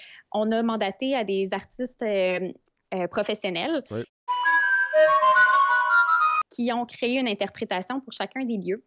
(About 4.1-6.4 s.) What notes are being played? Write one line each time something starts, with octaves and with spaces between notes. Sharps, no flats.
B5
G#6
G6
D#5
C#6
C6
F#6
C#6
B5
F6
E6
D#6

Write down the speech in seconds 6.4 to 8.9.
qui ont créé une interprétation pour chacun des lieux.